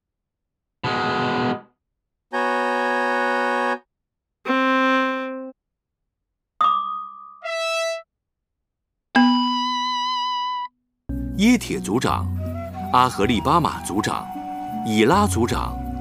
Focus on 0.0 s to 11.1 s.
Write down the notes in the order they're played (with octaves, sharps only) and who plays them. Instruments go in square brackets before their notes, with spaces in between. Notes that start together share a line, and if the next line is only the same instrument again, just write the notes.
[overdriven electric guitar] B2 G#3
[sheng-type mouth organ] B3 F#4 C#5 G#5 A#5 G6
[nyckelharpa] C4
[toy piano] D6 D#6
[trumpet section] E5
[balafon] B3 [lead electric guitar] B5